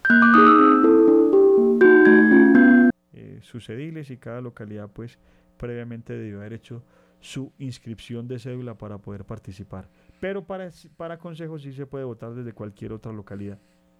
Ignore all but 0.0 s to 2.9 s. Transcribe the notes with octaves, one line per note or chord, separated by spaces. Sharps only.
G6
A#3 F#6
D6
D#4 G#4 D#6
E6
C4
E4 A4
D4
G4
A#3
D#4 F#4 G6
A3 G#6
C#4 F4
B3 G6